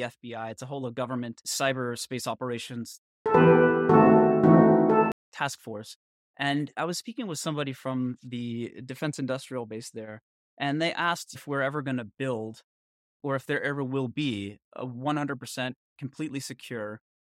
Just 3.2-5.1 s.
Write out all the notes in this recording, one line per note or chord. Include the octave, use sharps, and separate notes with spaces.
A4
E3 B3 G4 B4
D#3 A3 C4 F#4 A4
E3 A3 C4 D#4 F#4
A4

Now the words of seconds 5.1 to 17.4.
task force. And I was speaking with somebody from the defense industrial base there, and they asked if we're ever going to build or if there ever will be a 100% completely secure